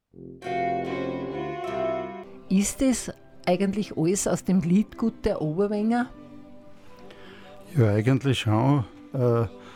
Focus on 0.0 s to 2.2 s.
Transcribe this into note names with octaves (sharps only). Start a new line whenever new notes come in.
F1
F1 F#4 B4 F5 G5
C#4 F#4 G4 B4 C5
D2 F4 F#4
C2 G3 E5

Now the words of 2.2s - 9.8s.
Ist das eigentlich alles aus dem Liedgut der Oberwenger? Ja, eigentlich schon. Äh,